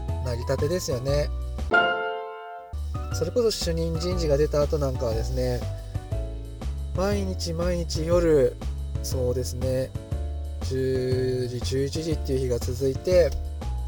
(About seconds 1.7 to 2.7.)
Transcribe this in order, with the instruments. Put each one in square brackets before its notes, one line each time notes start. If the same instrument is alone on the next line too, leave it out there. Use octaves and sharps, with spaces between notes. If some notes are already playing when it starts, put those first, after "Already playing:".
[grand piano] A4 C5 F5 F6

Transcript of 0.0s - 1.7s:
なりたてですよね。